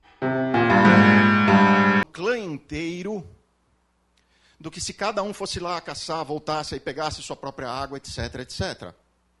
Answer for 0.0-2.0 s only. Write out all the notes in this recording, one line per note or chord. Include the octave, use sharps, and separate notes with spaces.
C3
A#2
G2
G#2
G2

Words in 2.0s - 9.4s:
clã inteiro do que se cada um fosse lá caçar, voltasse e pegasse sua própria água, etc, etc.